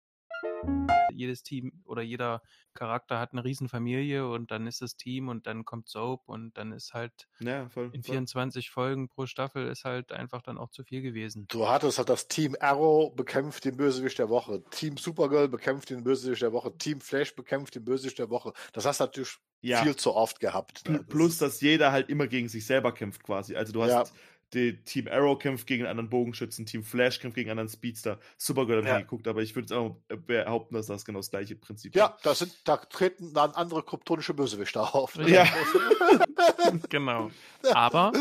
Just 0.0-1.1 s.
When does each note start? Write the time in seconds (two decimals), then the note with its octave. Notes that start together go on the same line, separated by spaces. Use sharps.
0.30 E5 F6
0.43 F4 A4 D#5
0.63 E2 C#4
0.89 F5 F#5 G#5 F6